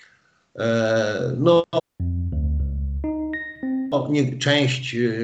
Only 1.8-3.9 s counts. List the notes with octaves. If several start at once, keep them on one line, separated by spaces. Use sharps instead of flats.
F2
D2
C#2
D#4
A#6
C4